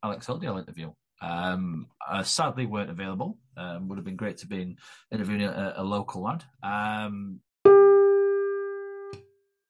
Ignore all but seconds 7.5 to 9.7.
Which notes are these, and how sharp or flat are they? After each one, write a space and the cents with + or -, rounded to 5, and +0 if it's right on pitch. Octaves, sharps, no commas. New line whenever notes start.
G4 +25